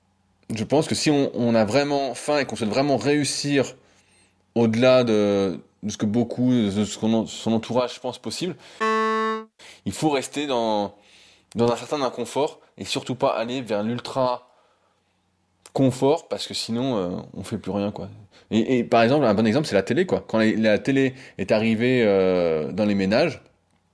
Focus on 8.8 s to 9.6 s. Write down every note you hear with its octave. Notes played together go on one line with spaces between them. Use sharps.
A3